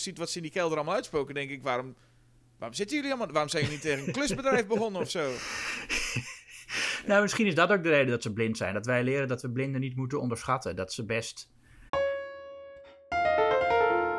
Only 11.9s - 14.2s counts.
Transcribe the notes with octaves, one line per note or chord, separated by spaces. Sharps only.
C#5
F5
D#5
A4
C5
F5
A#4
A4
F4